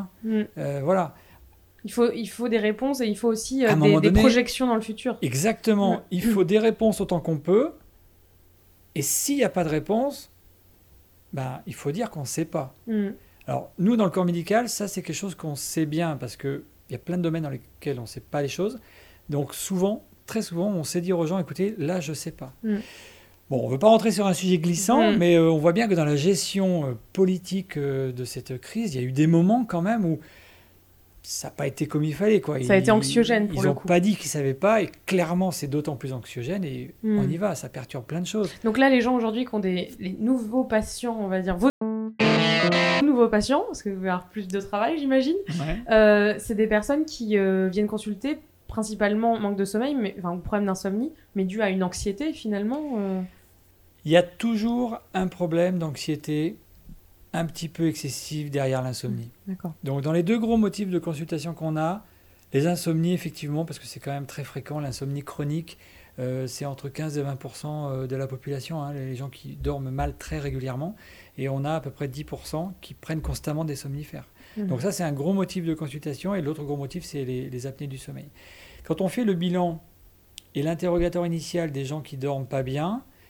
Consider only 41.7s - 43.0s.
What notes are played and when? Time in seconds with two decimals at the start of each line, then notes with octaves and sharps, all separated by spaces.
41.81 A3
42.20 C3 D#3 F3 A3
42.38 E3
42.60 F3 D#5
42.72 C4 E4